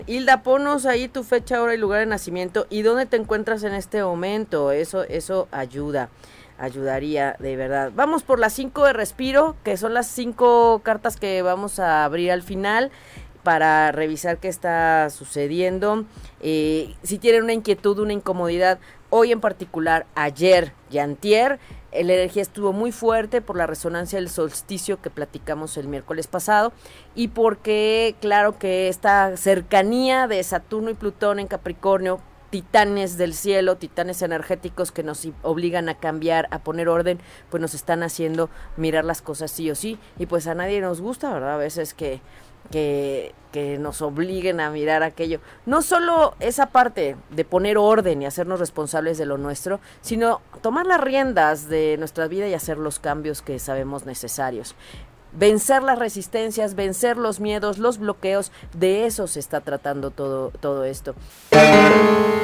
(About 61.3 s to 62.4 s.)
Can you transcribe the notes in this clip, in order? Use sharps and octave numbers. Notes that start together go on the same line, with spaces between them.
D3 A3
G#3
A3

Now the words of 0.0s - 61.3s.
Hilda, ponos ahí tu fecha, hora y lugar de nacimiento y dónde te encuentras en este momento. Eso, eso ayuda ayudaría de verdad. Vamos por las cinco de respiro, que son las cinco cartas que vamos a abrir al final para revisar qué está sucediendo. Eh, si tienen una inquietud, una incomodidad, hoy en particular, ayer y antier, la energía estuvo muy fuerte por la resonancia del solsticio que platicamos el miércoles pasado y porque, claro que esta cercanía de Saturno y Plutón en Capricornio titanes del cielo, titanes energéticos que nos obligan a cambiar, a poner orden, pues nos están haciendo mirar las cosas sí o sí. Y pues a nadie nos gusta, ¿verdad? A veces que, que, que nos obliguen a mirar aquello. No solo esa parte de poner orden y hacernos responsables de lo nuestro, sino tomar las riendas de nuestra vida y hacer los cambios que sabemos necesarios vencer las resistencias, vencer los miedos, los bloqueos, de eso se está tratando todo, todo esto.